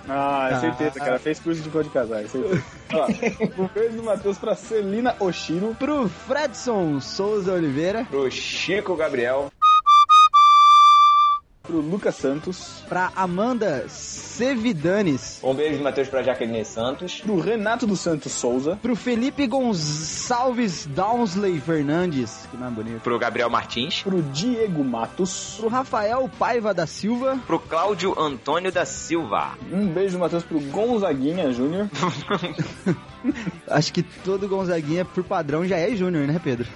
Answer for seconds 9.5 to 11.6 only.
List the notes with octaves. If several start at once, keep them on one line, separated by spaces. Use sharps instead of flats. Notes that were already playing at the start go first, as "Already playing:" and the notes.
D#6
D6
D#6
D6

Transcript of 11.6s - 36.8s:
pro Lucas Santos, pra Amanda Sevidanes, Um beijo do Matheus pra Jaqueline Santos. pro Renato dos Santos Souza, pro Felipe Gonçalves Downsley Fernandes, que não é bonito, Pro Gabriel Martins. pro Diego Matos, pro Rafael Paiva da Silva, Pro Cláudio Antônio da Silva. um beijo Matheus pro Gonzaguinha Júnior, acho que todo Gonzaguinha por padrão já é Júnior, né, Pedro?